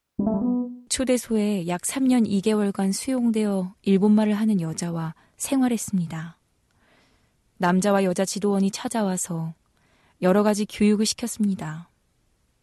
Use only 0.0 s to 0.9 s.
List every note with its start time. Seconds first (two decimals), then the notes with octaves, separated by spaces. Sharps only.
0.19 G3
0.26 A3
0.34 G3
0.41 B3